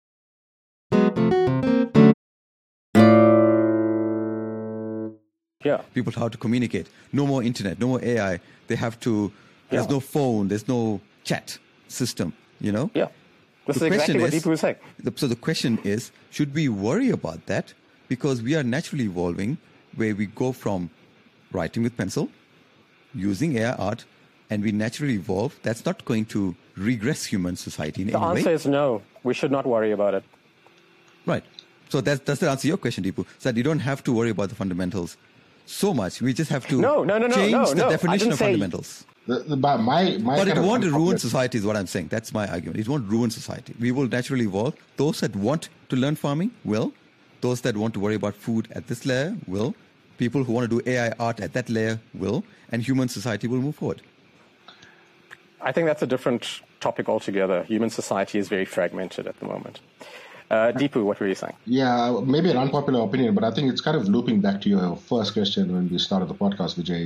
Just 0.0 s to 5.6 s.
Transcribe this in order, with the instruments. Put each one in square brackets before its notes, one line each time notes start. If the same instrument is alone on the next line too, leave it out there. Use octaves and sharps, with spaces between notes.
[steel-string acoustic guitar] F#3 G#3 B3
C3 F3 A3
F#4
C3
A#3 C4
D3 F#3 A3 C#4
[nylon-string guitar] A2 F4 D5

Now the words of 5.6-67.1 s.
Yeah. People how to communicate. No more internet. No more AI. They have to. There's Yeah. no phone. There's no chat system. You know. Yeah. This The is exactly what is- saying. the- so the question is, should we worry about that? Because we are naturally evolving where we go from writing with pencil, using AI art, and we naturally evolve, that's not going to regress human society in the any way. The answer is no. We should not worry about it. Right. So that's, that's the answer to your question, Deepu. So that you don't have to worry about the fundamentals so much. We just have to no, no, no, no, change no, the no. definition of fundamentals. The, the, my, my but it won't ruin society, is what I'm saying. That's my argument. It won't ruin society. We will naturally evolve. Those that want to learn farming will. Those that want to worry about food at this layer will. People who want to do AI art at that layer will. And human society will move forward. I think that's a different topic altogether. Human society is very fragmented at the moment. Uh, Deepu, what were you saying? Yeah, maybe an unpopular opinion, but I think it's kind of looping back to your first question when we started the podcast, Vijay.